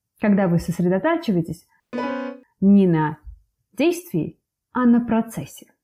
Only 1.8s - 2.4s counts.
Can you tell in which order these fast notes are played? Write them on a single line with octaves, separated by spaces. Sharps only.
B3 B4 C#4 C5